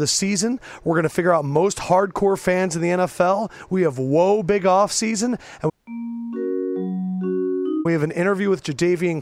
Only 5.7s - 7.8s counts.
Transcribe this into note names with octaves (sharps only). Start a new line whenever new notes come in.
A#3
C#4 F#4 A#4
F#3
C#4 F#4
D#4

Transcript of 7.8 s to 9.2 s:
we have an interview with Jadeveon